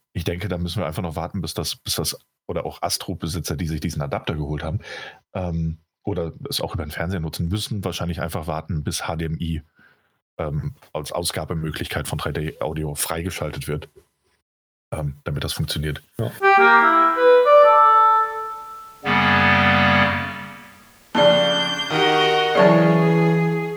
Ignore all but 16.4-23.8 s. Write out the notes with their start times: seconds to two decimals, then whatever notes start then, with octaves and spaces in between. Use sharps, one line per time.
16.43 G4
16.60 A#3
16.83 E4
17.17 B4
17.46 D5
17.64 A4
19.05 F#2 C#3 G3 A#3 B3
21.15 F2 C#3 D4 D5 A5 G6
21.90 D#3 F#4 G4 A#4 D#5
22.55 C#3 E3 F#3 G#4 C#5 D5 A5